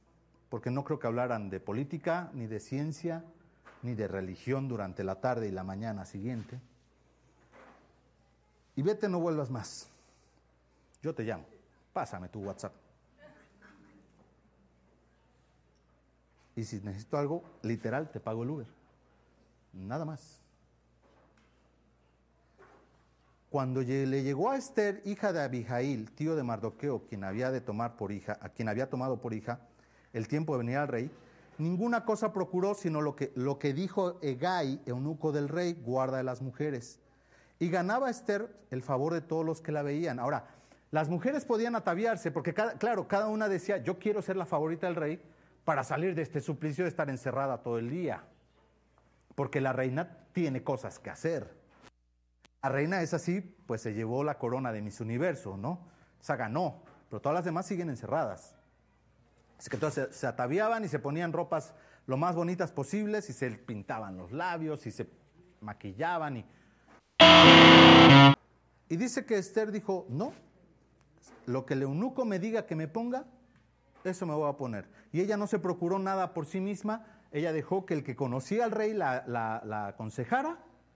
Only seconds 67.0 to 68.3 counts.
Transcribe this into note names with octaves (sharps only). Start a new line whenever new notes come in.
F2 D#4 E5
E3 C4
C#3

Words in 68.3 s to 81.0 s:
Y dice que Esther dijo, no, lo que el eunuco me diga que me ponga, eso me voy a poner. Y ella no se procuró nada por sí misma, ella dejó que el que conocía al rey la, la, aconsejara,